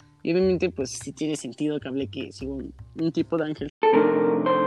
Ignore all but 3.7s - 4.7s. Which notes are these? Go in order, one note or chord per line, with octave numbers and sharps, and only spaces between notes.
A4
F2 C3 D#3 A3 D4 A#4
C5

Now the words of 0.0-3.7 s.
Y obviamente, pues sí tiene sentido que hable que si un, un tipo de ángel